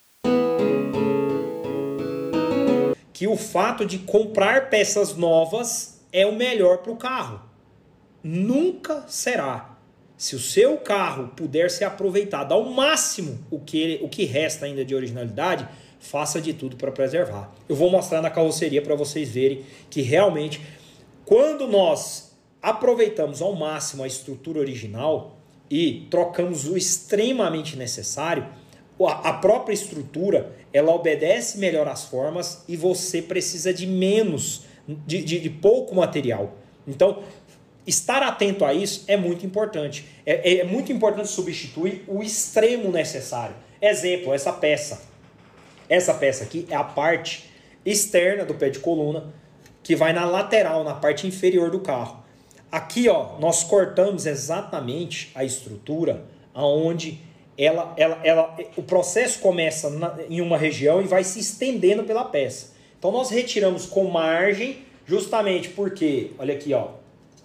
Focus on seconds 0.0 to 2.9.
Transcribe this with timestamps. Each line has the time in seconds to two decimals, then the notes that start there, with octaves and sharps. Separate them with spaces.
0.24 E3 B3
0.59 C#3 G#3
0.93 C#3 A3
1.29 E3
1.64 C#3
1.99 E3
2.33 E3 D#4
2.51 C#4
2.67 C#3 B3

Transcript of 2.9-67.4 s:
que o fato de comprar peças novas é o melhor para o carro. Nunca será. Se o seu carro puder ser aproveitado ao máximo o que, o que resta ainda de originalidade, faça de tudo para preservar. Eu vou mostrar na carroceria para vocês verem que realmente, quando nós aproveitamos ao máximo a estrutura original, e trocamos o extremamente necessário, a própria estrutura ela obedece melhor às formas e você precisa de menos, de, de, de pouco material. Então, estar atento a isso é muito importante. É, é, muito importante substituir o extremo necessário. Exemplo, essa peça. Essa peça aqui é a parte externa do pé de coluna que vai na lateral, na parte inferior do carro. Aqui, ó, nós cortamos exatamente a estrutura aonde ela, ela, ela, o processo começa na, em uma região e vai se estendendo pela peça. Então nós retiramos com margem, justamente porque, olha aqui, ó,